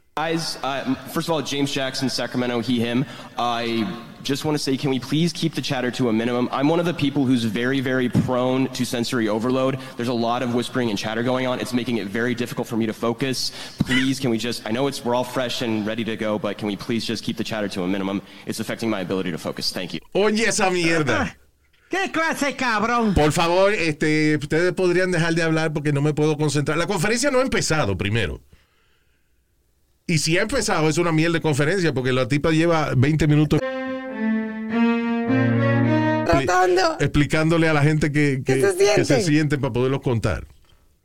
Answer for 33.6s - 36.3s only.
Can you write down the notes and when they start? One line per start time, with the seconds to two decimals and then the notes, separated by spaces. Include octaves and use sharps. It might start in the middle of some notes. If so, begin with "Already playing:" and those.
Already playing: C4
34.11 A3
34.69 A#3
35.28 A#2 C4
35.56 C#4
35.86 D#4